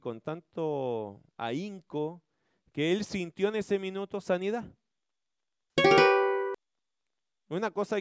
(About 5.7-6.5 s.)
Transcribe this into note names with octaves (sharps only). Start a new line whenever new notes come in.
C#5
G4
A#4
B4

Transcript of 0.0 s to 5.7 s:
con tanto ahínco que él sintió en ese minuto sanidad.